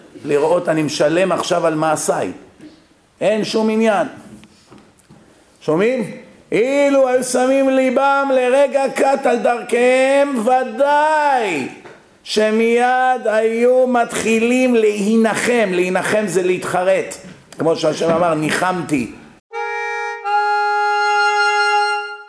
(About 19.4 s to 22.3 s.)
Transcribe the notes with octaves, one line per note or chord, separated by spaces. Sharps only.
G#4 A#4
G#4 F6